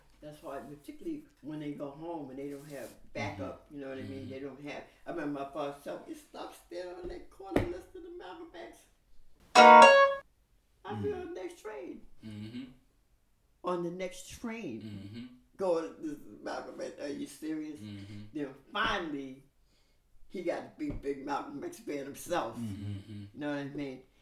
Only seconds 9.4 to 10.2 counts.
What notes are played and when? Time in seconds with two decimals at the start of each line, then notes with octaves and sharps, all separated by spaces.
9.55 A#3 D#4 F#4 B4
9.82 C#5